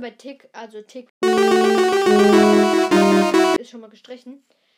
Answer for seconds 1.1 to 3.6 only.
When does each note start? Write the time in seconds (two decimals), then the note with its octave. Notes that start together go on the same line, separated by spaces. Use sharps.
1.23 A3 F#4
1.38 G4
1.51 F#4
1.65 G4
1.78 F#4
1.92 G4
2.06 G#3 F#4
2.19 G4
2.33 E4 F#4
2.91 G3 D#4 F4
3.34 E4 F#4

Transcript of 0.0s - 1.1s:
bei Tick. Also Tick